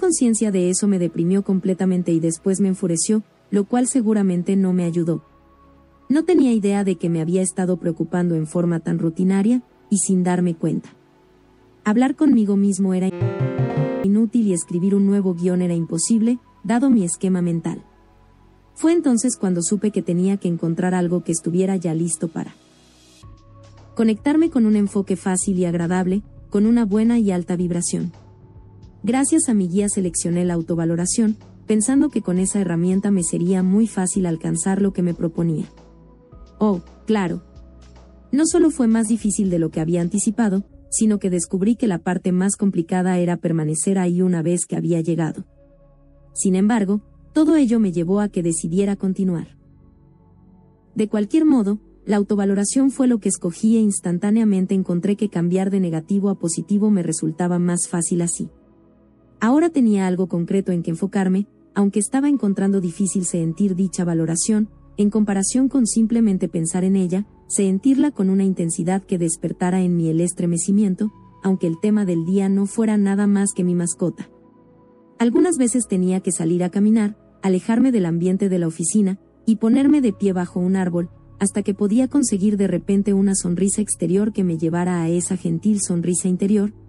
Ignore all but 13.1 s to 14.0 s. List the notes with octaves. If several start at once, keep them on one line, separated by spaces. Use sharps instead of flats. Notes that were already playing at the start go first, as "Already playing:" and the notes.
Already playing: F3
A#2 G3
C3 C4
C3 A#3
A#3
D3 C4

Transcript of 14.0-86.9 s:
inútil y escribir un nuevo guion era imposible, dado mi esquema mental. Fue entonces cuando supe que tenía que encontrar algo que estuviera ya listo para conectarme con un enfoque fácil y agradable, con una buena y alta vibración. Gracias a mi guía seleccioné la autovaloración, pensando que con esa herramienta me sería muy fácil alcanzar lo que me proponía. Oh, claro. No solo fue más difícil de lo que había anticipado, sino que descubrí que la parte más complicada era permanecer ahí una vez que había llegado. Sin embargo, todo ello me llevó a que decidiera continuar. De cualquier modo, la autovaloración fue lo que escogí e instantáneamente encontré que cambiar de negativo a positivo me resultaba más fácil así. Ahora tenía algo concreto en que enfocarme, aunque estaba encontrando difícil sentir dicha valoración, en comparación con simplemente pensar en ella, sentirla con una intensidad que despertara en mí el estremecimiento, aunque el tema del día no fuera nada más que mi mascota. Algunas veces tenía que salir a caminar, alejarme del ambiente de la oficina, y ponerme de pie bajo un árbol, hasta que podía conseguir de repente una sonrisa exterior que me llevara a esa gentil sonrisa interior,